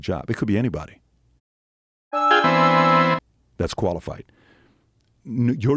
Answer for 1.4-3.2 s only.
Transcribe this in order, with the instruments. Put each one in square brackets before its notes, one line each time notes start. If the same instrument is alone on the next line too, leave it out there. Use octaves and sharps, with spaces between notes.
[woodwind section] D4 G#5 E6
[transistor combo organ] F4 G#4 G5
E3 B3 C4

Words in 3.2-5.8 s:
that's qualified. You're